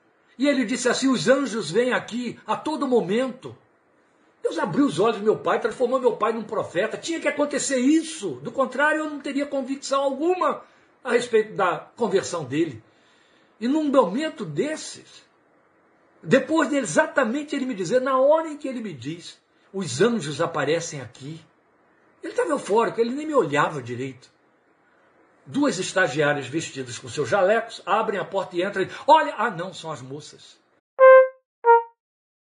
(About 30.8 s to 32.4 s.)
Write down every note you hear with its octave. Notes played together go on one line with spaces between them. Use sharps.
C5
A#4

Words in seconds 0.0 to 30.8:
E ele disse assim: Os anjos vêm aqui a todo momento. Deus abriu os olhos do meu pai, transformou meu pai num profeta. Tinha que acontecer isso. Do contrário, eu não teria convicção alguma a respeito da conversão dele. E num momento desses, depois de exatamente ele me dizer, na hora em que ele me diz, os anjos aparecem aqui. Ele estava eufórico, ele nem me olhava direito. Duas estagiárias vestidas com seus jalecos abrem a porta e entram. E, Olha, ah não, são as moças.